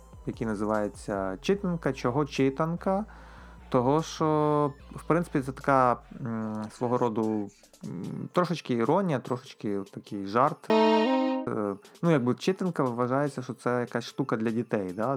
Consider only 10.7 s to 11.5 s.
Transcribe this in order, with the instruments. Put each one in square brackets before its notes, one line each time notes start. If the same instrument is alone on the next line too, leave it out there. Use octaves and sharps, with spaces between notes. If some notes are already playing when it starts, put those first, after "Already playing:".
Already playing: [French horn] A3 [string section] D#4
[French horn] C4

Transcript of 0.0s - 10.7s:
який називається Читанка, чого читанка. Того, що, в принципі, це така свого роду трошечки іронія, трошечки такий жарт.